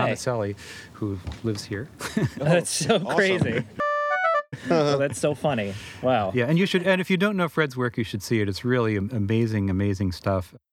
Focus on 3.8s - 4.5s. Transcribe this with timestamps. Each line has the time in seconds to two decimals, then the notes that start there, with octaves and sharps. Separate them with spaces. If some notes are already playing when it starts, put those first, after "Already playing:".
Already playing: D5
4.11 F#5
4.24 E5
4.34 D5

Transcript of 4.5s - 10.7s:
oh, that's so funny. Wow. yeah, and you should and if you don't know Fred's work, you should see it. It's really amazing, amazing stuff.